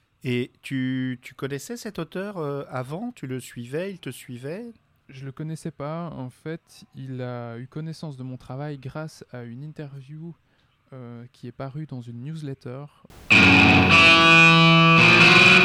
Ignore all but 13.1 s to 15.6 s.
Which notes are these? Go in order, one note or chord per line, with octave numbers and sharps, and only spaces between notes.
F#2 A2
E3 E4
A#2 F3
F#3 F4